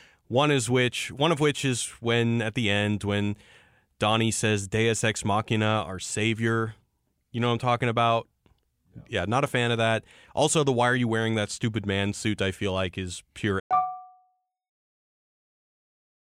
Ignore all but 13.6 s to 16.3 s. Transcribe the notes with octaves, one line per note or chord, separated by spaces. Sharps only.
F#5 D6